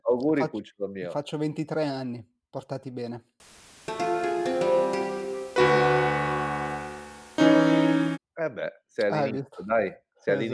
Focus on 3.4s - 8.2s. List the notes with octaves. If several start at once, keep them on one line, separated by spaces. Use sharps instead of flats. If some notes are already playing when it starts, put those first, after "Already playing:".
A3
F4
G#4
C4
G3
G4
D2 F#4 B4
E3 C#4 D#4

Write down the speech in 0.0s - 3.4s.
Auguri faccio, cucciolo mio. Faccio 23 anni, portati bene.